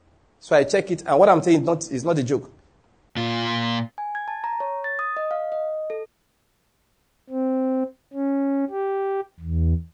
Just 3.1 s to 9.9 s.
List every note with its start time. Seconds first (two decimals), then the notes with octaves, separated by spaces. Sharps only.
3.17 A#2 F4
3.98 G#5
4.15 G#6
4.28 A5
4.44 A#5
4.60 C#5
4.84 A6
4.99 D#6
5.17 D#5
5.31 F5
5.52 D#5
5.90 A4
7.30 C4
8.14 C#4
8.70 G4
9.40 E2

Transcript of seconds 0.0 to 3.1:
So I check it, and what I'm saying is not, is not a joke.